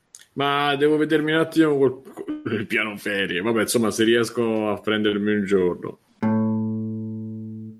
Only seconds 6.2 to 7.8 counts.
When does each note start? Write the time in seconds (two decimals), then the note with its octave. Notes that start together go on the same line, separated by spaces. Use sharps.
6.23 A2